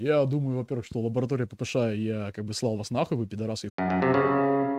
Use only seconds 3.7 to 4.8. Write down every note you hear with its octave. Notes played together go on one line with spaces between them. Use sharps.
F#2
F#2
C3
C#3